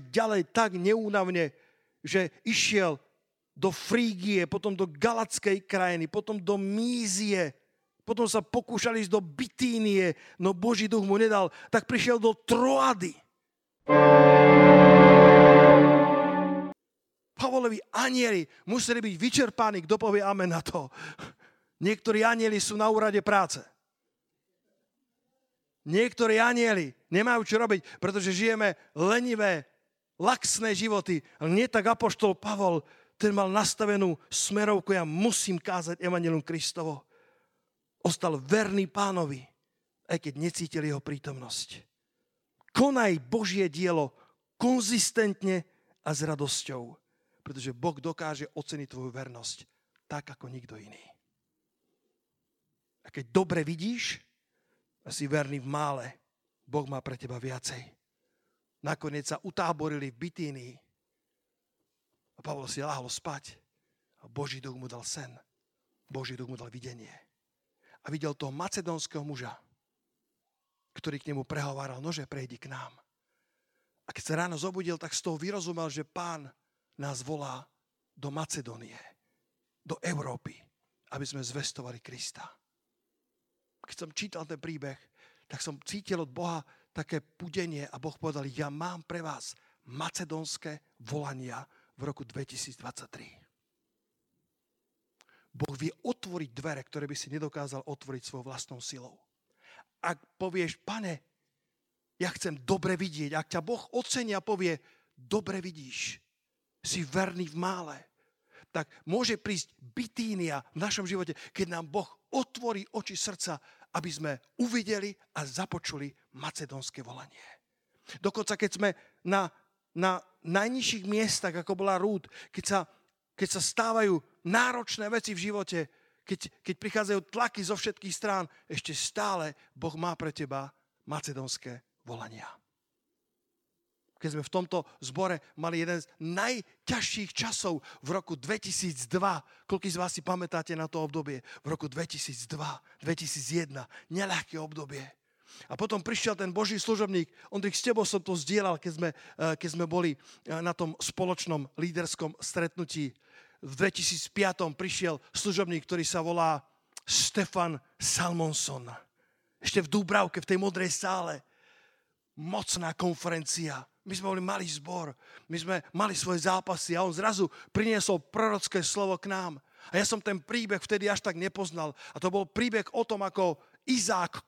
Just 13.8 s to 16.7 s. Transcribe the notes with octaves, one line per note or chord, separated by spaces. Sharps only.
D3 F#3 C#4 D4 C5 D5